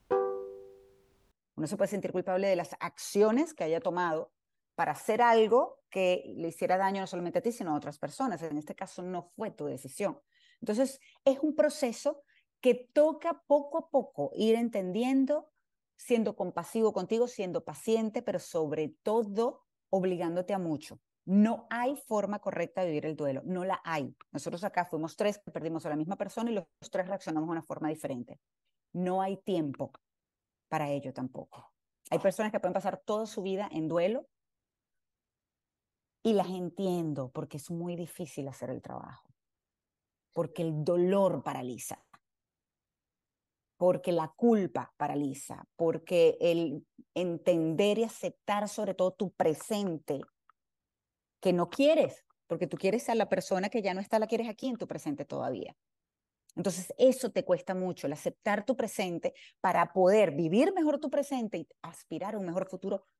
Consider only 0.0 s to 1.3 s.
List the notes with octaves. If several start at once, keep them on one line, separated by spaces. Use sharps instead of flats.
G4 B4